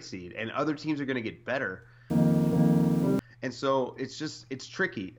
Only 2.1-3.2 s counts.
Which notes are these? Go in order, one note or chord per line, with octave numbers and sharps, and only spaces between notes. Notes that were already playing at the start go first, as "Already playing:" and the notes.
Already playing: F2 D#3 A#3
F2 D#3 A#3
C3 G3